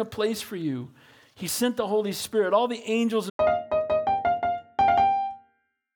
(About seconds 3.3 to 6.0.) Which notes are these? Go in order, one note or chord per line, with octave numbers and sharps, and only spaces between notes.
D#5
F5
D#5
D#5
G5
F5
F5
G5
F5
G5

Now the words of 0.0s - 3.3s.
a place for you. He sent the Holy Spirit. All the angels